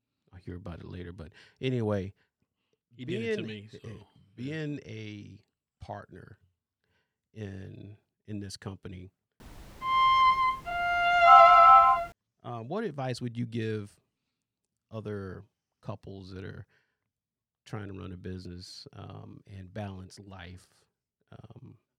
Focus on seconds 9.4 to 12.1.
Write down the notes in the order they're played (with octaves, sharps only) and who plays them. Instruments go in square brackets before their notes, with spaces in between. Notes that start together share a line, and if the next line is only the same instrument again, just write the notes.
[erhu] C6
F5
[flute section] G5 C6 E6